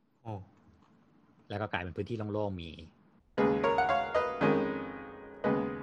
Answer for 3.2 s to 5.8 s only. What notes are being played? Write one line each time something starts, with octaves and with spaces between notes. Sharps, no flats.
D#2 C#3 G#3 G#4 B4
A#4 C#5
F#5
C#5 F5
B4 D#5
F2 D#3 G#3 C#4
D#2 C#3 G#3 B3 B4 D#5